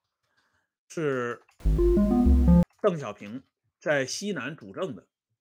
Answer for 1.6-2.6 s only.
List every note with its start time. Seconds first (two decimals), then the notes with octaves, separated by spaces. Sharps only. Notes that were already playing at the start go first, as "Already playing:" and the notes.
1.65 G#1
1.78 F4
1.97 G#3
2.11 B3
2.25 C#2
2.48 F3